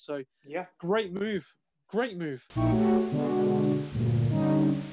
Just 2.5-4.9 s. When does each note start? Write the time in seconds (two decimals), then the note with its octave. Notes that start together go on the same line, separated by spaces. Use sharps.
2.55 A#1 A#2 D#4 E4 G5 C#6
2.72 A3 F#4 G4 C#5 F#5
3.11 B2 D3 G#3 D4 F#4
3.91 D2 G2 A#2
4.30 D3 G3 C#4 D#4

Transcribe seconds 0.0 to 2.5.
So Yeah, great move, great move.